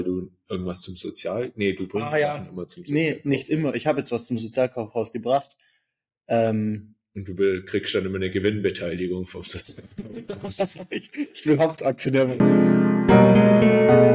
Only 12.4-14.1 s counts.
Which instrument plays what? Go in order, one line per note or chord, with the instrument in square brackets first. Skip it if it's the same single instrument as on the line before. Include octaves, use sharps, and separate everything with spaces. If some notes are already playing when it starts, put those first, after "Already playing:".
Already playing: [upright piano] C3 F3 A3 D4 [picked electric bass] G#3
[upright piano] B2 F#3 A#3 [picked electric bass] G3
[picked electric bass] G#3
A3
[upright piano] B2 G#3 B3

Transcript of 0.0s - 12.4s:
du irgendwas zum Sozial. Nee, du bringst Ah, ja. Sachen immer zum Nee, Sozial. nicht immer. Ich habe jetzt was zum Sozialkaufhaus gebracht. Ähm, Und du kriegst dann immer eine Gewinnbeteiligung vom Sozial. ich, ich bin Hauptaktionär beim